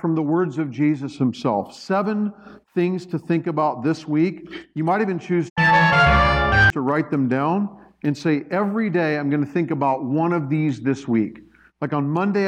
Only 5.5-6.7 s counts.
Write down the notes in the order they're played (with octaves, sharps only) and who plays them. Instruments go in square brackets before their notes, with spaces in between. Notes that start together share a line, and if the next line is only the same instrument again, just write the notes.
[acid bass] E3 [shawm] A5
[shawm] C#5
[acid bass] D3 [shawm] F5
[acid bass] C#2 [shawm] D5
[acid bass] G#2 [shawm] G5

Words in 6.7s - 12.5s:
to write them down and say, every day I'm going to think about one of these this week. Like on Monday,